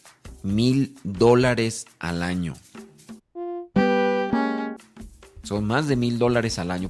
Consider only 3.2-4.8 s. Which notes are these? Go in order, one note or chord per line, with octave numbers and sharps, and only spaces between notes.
F4
G3 A3 B3 G4 B4
G#3 A#3 C#4